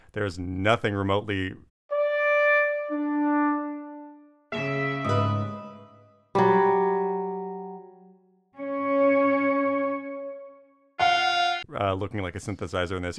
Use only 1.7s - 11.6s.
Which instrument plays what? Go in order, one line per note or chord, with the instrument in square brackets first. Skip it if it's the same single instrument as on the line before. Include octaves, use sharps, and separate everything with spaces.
[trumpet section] D5
D4
[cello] C#3 [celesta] G#4 [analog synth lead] E5
[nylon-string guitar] G#2 B4 [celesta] D#6
[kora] F#3 G3
[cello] C#4 C#5
[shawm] F4 [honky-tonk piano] F5 F#5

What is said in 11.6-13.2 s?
uh, looking like a synthesizer in this.